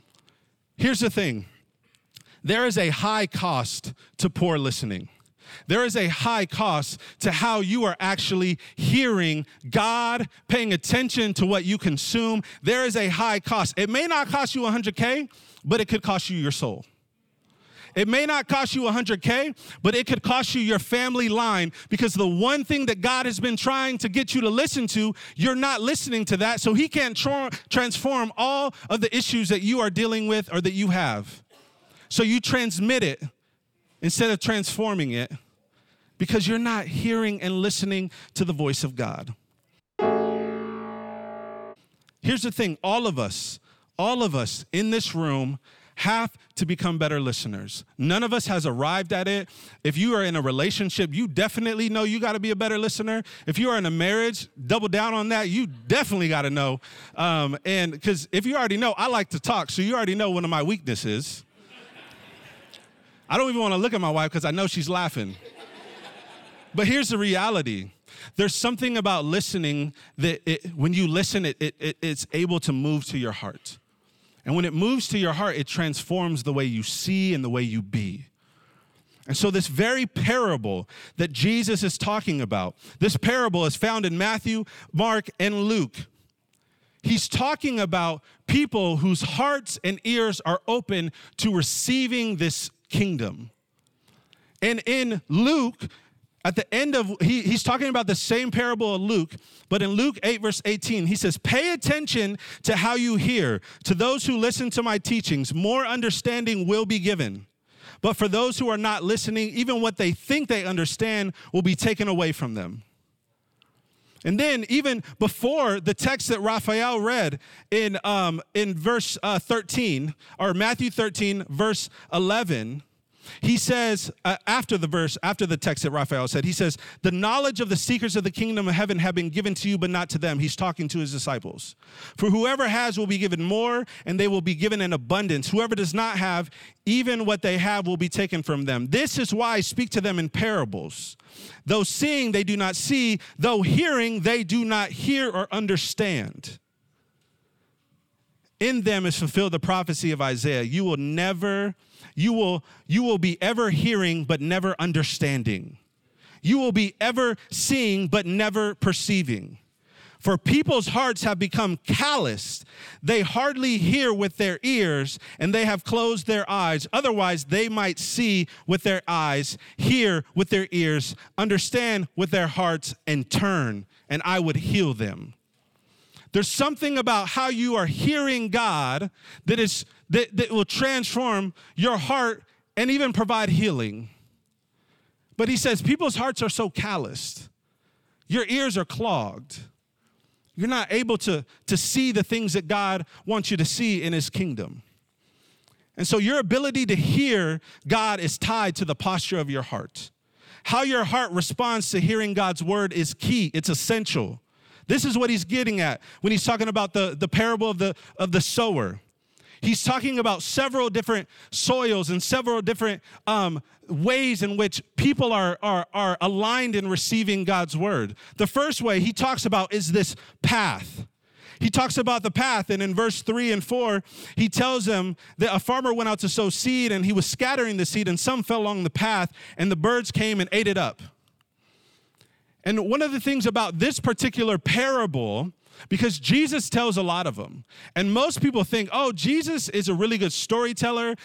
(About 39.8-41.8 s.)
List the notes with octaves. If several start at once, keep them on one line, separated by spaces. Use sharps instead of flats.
A1 A3 F#4 G#4